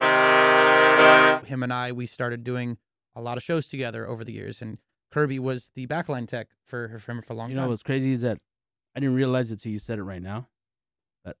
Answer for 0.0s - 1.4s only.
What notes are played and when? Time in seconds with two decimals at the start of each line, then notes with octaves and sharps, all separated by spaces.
0.01 C3 D#3
0.97 C3 D#3